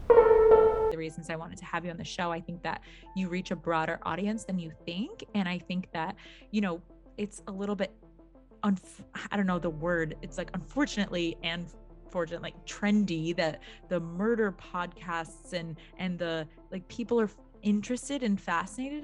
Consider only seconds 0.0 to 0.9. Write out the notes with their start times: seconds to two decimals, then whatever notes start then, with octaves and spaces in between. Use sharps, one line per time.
0.10 A#4
0.17 A4
0.51 A4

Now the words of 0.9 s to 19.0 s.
the reasons I wanted to have you on the show. I think that you reach a broader audience than you think. And I think that, you know, it's a little bit, unf- I don't know the word, it's like unfortunately and fortunately like trendy that the murder podcasts and and the like people are interested and fascinated